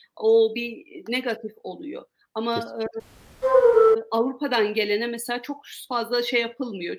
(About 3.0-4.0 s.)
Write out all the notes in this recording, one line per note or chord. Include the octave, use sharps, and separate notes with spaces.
C5
B4
A#4
A4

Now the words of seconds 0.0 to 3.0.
O bir negatif oluyor. Ama e,